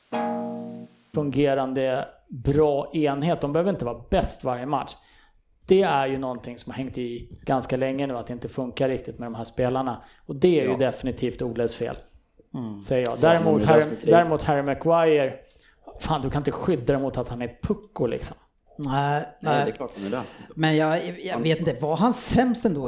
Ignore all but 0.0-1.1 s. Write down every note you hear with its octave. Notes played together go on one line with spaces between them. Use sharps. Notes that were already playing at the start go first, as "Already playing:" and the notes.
B1 A#3 A#4 D#5 F#5 G#5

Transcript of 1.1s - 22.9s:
fungerande bra enhet. De behöver inte vara bäst varje match. Det är ju någonting som har hängt i ganska länge nu, att det inte funkar riktigt med de här spelarna. Och det är ja. ju definitivt Oles fel. Mm. Säger jag. Däremot, Harry, däremot Harry Maguire, fan du kan inte skydda dig mot att han är ett pucko liksom. Nej, nej, det är klart han är det. Men jag, jag vet inte, var han sämst ändå?